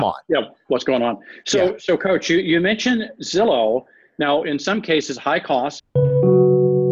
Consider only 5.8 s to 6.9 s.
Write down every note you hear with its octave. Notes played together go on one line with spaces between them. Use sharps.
C#3 B4
F#3 F#4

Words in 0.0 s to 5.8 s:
on. Yeah, what's going on? So, so coach, you, you mentioned Zillow. Now, in some cases, high cost.